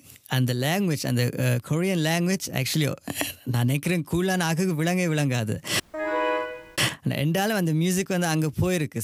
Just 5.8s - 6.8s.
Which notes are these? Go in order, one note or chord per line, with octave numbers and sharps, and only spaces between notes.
D#4 E4 F#4 G#4 B4